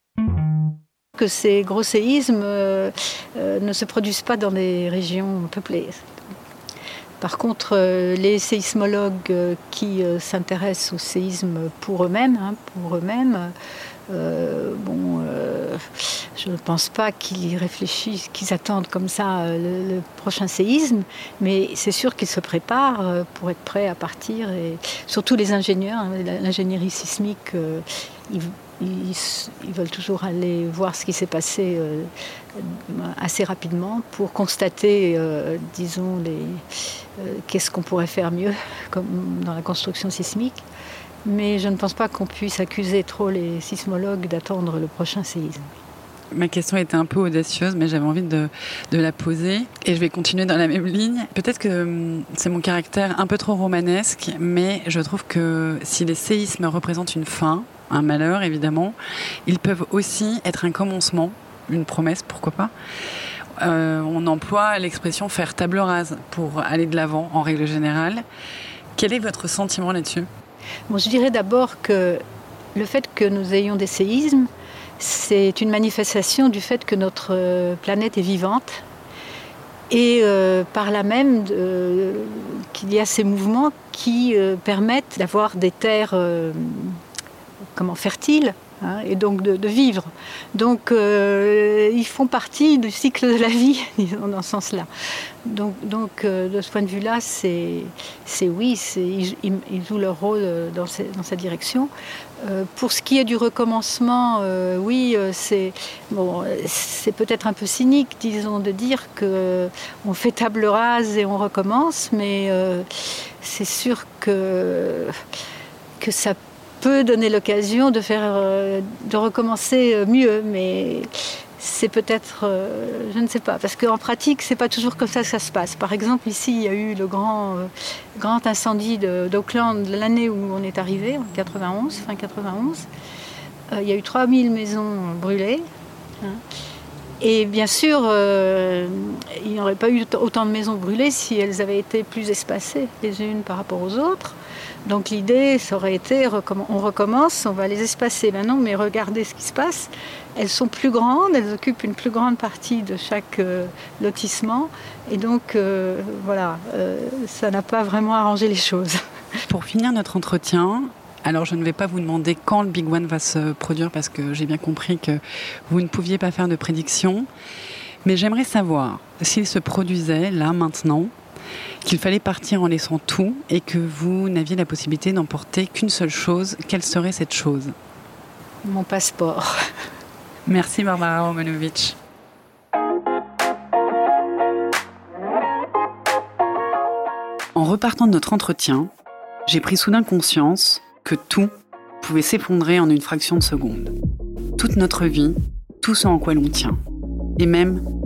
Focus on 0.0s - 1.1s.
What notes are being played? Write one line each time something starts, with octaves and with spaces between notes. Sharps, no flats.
A3
F2
D#3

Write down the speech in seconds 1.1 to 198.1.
que ces gros séismes euh, euh, ne se produisent pas dans des régions peuplées. Par contre, les séismologues qui s'intéressent au séisme pour eux-mêmes, hein, pour eux-mêmes, bon, je ne pense pas qu'ils réfléchissent, qu'ils attendent comme ça euh, le, prochain séisme, mais c'est sûr qu'ils se préparent euh, pour être prêts à partir. Et surtout les ingénieurs, hein, l'ingénierie sismique, euh, ils, veulent toujours aller voir ce qui s'est passé assez rapidement pour constater, disons, qu'est-ce qu'on pourrait faire mieux comme dans la construction sismique. Mais je ne pense pas qu'on puisse accuser trop les sismologues d'attendre le prochain séisme. Ma question était un peu audacieuse, mais j'avais envie de, la poser. Et je vais continuer dans la même ligne. Peut-être que hum, c'est mon caractère un peu trop romanesque, mais je trouve que si les séismes représentent une fin, un malheur évidemment, ils peuvent aussi être un commencement, une promesse, pourquoi pas. Euh, on emploie l'expression faire table rase pour aller de l'avant en règle générale. Quel est votre sentiment là-dessus? Bon, Je dirais d'abord que le fait que nous ayons des séismes, c'est une manifestation du fait que notre euh, planète est vivante et euh, par là même qu'il y a ces mouvements qui euh, permettent d'avoir des terres comment, fertiles Hein, et donc de, vivre. Donc euh, ils font partie du cycle de la vie, disons, dans ce sens-là. Donc, euh, de ce point de vue-là, c'est oui, ils, jouent leur rôle euh, dans, cette direction. pour ce qui est du recommencement, oui, c'est bon, c'est peut-être un peu cynique, disons, de dire que on fait table rase et on recommence, mais c'est sûr que que ça peut donner l'occasion de faire, euh, de recommencer euh, mieux. Mais c'est peut-être, euh, je ne sais pas, parce qu'en pratique, c'est pas toujours comme ça que ça se passe. Par exemple, ici, il y a eu le grand, incendie d'Auckland l'année où on est arrivé, en 91, fin 91. Euh, il y a eu 3000 maisons brûlées. Hein. Et bien sûr, il n'y aurait pas eu autant de maisons brûlées si elles avaient été plus espacées les unes par rapport aux autres. Donc l'idée, ça aurait été, on recommence, on va les espacer. Maintenant, mais regardez ce qui se passe. Elles sont plus grandes, elles occupent une plus grande partie de chaque euh, lotissement. Et donc, euh, voilà, euh, ça n'a pas vraiment arrangé les choses. Pour finir notre entretien, alors je ne vais pas vous demander quand le Big One va se produire parce que j'ai bien compris que vous ne pouviez pas faire de prédiction. Mais j'aimerais savoir s'il se produisait là maintenant, qu'il fallait partir en laissant tout et que vous n'aviez la possibilité d'emporter qu'une seule chose, quelle serait cette chose? Mon passeport. Merci Barbara Romanovic. En repartant de notre entretien, j'ai pris soudain conscience que tout pouvait s'effondrer en une fraction de seconde. Toute notre vie, tout ce en quoi l'on tient, et même